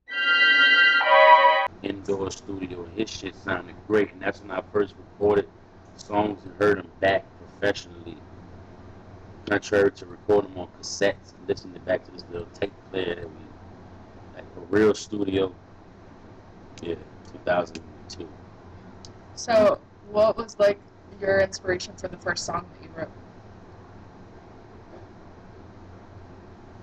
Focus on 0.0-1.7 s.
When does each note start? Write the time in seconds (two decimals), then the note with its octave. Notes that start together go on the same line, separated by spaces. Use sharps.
0.12 F6 G6 B6
1.05 C#5 D#5 G5 B5